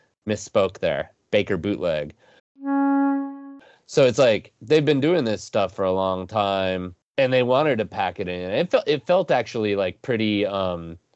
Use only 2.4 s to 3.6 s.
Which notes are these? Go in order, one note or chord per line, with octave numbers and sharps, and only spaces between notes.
C#4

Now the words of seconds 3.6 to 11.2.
So it's like they've been doing this stuff for a long time, and they wanted to pack it in. It felt it felt actually like pretty um,